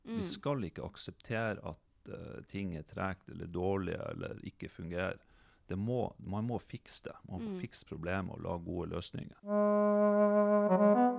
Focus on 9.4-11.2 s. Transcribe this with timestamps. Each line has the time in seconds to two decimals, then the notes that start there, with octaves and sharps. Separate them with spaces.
9.46 G#3
10.69 F#3
10.78 G#3
10.95 B3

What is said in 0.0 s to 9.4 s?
Mm. Vi skal ikke akseptere at uh, ting er tregt eller dårlige eller ikke fungerer. Det må, man må fikse det. Man må Mm. fikse problemet og lage gode løsninger.